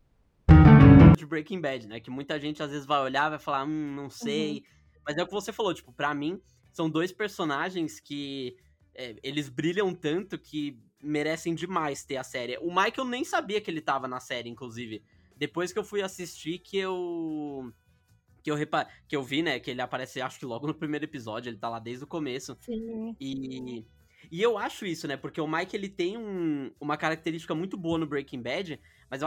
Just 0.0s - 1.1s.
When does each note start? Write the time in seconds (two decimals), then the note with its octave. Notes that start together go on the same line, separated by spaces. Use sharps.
0.49 E2 D#3
0.65 D3 A3
0.80 B1 G2 D3 C#4
0.99 B1 E2 G#2 E3